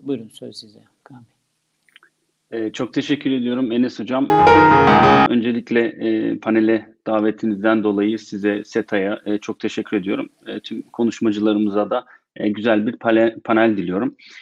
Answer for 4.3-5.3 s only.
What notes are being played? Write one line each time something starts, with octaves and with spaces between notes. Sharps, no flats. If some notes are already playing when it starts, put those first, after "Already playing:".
Already playing: D#3 G#4
F#2
A#4
D#3
C#3
C#2
C#3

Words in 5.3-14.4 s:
Öncelikle e, panele davetinizden dolayı size SETA'ya e, çok teşekkür ediyorum. E, tüm konuşmacılarımıza da e, güzel bir panel, panel diliyorum.